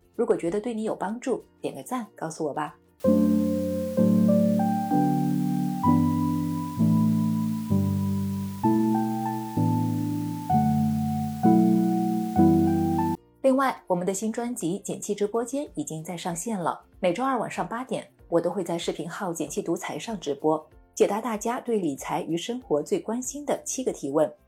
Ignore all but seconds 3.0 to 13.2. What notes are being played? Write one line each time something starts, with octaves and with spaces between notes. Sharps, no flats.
F#2 F#3 A3 D4 C5
A2 F#3 A3 D4 C5
D5
G5
D3 F#3 B3 D4 G5
G2 E3 B3 D4 B5
A2 E3 A3 D4
G2 D3 G3
B2 A3 E4 A5
G5
A5
A2 E3 B3 D4
F#2 D3 A3 F#5
B2 F#3 A3 E4 F#5
F#2 E3 G3 B3 E4 F#5
G5
A5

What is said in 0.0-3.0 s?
如果觉得对你有帮助，点个赞告诉我吧。